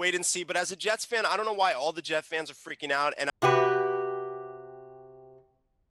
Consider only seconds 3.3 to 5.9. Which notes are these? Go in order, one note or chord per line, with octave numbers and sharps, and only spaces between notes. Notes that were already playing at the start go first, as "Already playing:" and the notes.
C3 F#4 G4 B4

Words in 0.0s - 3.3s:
wait and see. But as a Jets fan, I don't know why all the Jet fans are freaking out. And